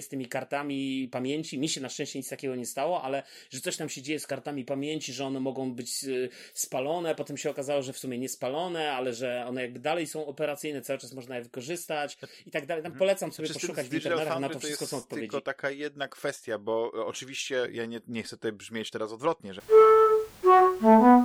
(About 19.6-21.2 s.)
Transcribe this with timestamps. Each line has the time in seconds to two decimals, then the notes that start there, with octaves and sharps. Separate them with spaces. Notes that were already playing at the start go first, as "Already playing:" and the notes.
19.70 A4
20.44 F#4
20.81 A3
20.99 B3